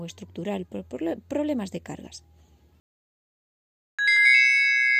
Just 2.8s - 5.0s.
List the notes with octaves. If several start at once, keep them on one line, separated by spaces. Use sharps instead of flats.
G#6
C7
G#6
C#7
E7